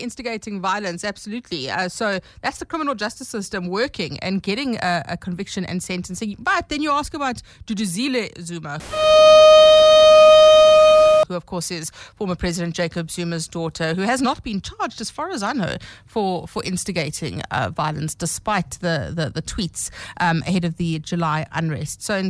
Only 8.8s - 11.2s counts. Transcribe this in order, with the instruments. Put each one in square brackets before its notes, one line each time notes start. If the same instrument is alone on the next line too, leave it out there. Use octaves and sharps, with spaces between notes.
[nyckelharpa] D#5